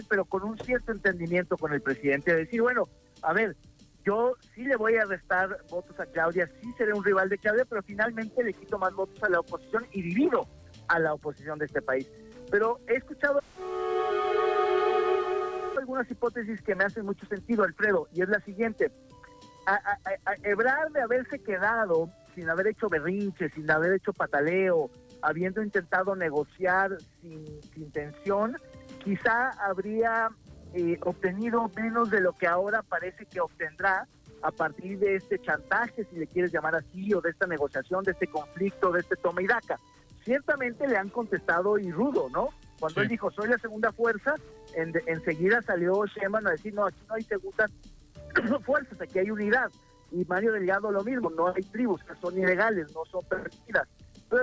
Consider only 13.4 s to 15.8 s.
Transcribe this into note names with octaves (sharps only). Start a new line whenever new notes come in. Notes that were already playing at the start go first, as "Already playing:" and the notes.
F#4 G#4 A4 D#5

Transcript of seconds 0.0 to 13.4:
pero con un cierto entendimiento con el presidente. De decir, bueno, a ver, yo sí le voy a restar votos a Claudia, sí seré un rival de Claudia, pero finalmente le quito más votos a la oposición y divido a la oposición de este país. Pero he escuchado